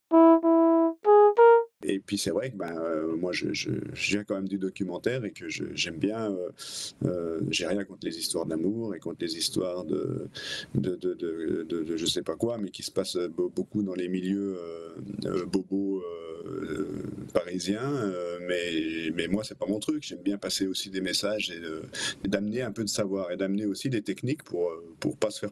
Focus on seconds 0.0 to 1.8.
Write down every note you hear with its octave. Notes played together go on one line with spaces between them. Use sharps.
E4
E4
G#4
A#4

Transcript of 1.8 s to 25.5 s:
Et puis c'est vrai que ben, euh, moi je, viens quand même du documentaire et que j'aime bien, euh, j'ai rien contre les histoires d'amour et contre les histoires de, de, de, je sais pas quoi, mais qui se passent be- beaucoup dans les milieux bobos parisiens. mais, mais moi c'est pas mon truc, j'aime bien passer aussi des messages et d'amener un peu de savoir et d'amener aussi des techniques pour euh, pour pas se faire